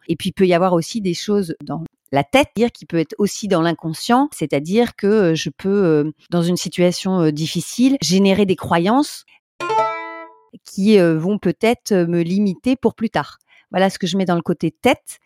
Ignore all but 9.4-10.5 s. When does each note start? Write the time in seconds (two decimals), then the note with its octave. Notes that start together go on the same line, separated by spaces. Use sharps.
9.60 F4
9.69 A4
9.78 E4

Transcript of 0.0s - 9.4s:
Et puis il peut y avoir aussi des choses dans la tête, dire qui peut être aussi dans l'inconscient, c'est-à-dire que je peux, dans une situation difficile, générer des croyances